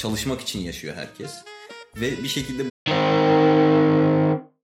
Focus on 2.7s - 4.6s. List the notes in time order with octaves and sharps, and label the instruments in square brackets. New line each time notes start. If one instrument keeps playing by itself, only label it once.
[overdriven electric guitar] D#3 C4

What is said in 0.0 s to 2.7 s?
çalışmak için yaşıyor herkes. Ve bir şekilde